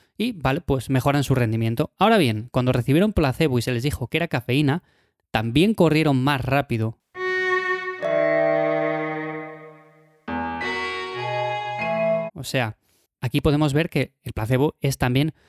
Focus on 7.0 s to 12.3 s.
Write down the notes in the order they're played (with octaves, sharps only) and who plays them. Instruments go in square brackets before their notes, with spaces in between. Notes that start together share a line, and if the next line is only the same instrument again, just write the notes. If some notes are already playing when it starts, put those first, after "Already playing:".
[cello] F#4
[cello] D#3 [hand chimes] D5 E5
[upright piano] E2
[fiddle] F#4 A#4 [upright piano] B6
[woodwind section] B2 [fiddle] G#4
[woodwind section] E3 A3 [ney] E5 [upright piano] C7 D#7